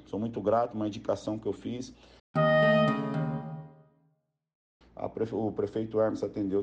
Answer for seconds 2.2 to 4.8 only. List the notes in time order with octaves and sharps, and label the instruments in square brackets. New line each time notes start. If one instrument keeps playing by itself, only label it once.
[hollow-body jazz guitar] D#2 [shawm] D#5
[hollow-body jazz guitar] A3
C#3
D#2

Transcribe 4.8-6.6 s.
prefe... o prefeito Hermes atendeu